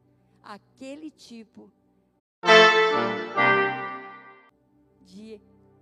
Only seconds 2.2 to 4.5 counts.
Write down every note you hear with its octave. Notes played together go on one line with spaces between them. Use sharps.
F3 A3 E4 A4
A#2 G3 D4
C3 G3 A#3 D4 G4